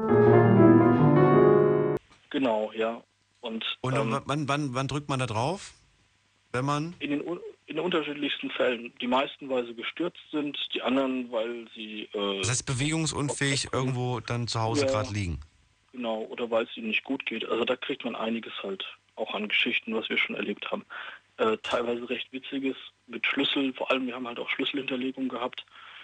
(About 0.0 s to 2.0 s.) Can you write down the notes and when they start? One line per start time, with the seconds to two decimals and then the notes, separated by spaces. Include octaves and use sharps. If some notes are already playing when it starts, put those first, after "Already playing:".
Already playing: A3
0.09 A#2 G#4
0.27 A#2
0.33 F4
0.45 G3
0.57 E4
0.62 B3
0.80 B3 F4
0.99 D3
1.16 F3 F#4
1.33 G#3